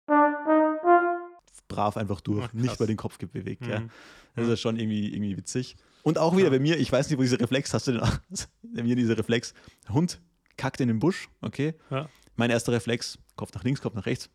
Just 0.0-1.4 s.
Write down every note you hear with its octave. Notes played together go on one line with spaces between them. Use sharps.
D4
D#4
F4